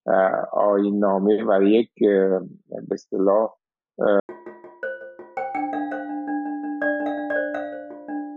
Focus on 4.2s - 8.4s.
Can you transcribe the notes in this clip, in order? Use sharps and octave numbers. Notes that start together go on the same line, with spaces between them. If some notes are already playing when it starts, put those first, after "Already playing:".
F4
F4
F4
C5
C5
F4
C5 G5
D4 G5
D4 F5
C5 F5
D4
D4
D4
D4
D4 D5
D4
F5
D4
D5
C5
C5 F5
C5
F4
D4